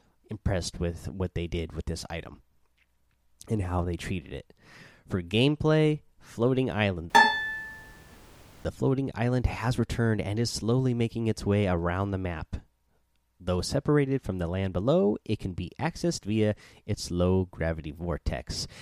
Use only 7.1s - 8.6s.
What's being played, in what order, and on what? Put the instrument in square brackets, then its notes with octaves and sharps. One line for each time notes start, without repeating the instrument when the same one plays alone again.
[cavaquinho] A5